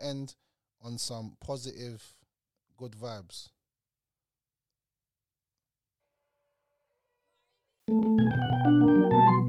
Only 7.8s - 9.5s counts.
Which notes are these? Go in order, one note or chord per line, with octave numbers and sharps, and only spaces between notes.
A3
A3
B2 G#5
G5
B2
F#5
B2 G5
D4 F#5
A#3
G5
F#3
B2 A5
F#3 C6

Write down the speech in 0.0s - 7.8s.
end on some positive, good vibes.